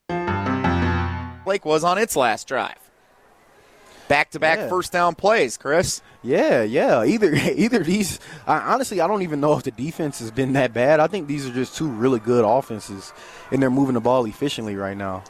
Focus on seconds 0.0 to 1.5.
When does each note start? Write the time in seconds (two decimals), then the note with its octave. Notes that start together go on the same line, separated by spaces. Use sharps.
0.09 F3
0.27 G2
0.46 C3
0.64 F2
0.82 B2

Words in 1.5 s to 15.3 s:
Lake was on its last drive. Back to back Yeah. first down plays, Chris. Yeah, yeah. Either either these. I, honestly, I don't even know if the defense has been that bad. I think these are just two really good offenses, and they're moving the ball efficiently right now.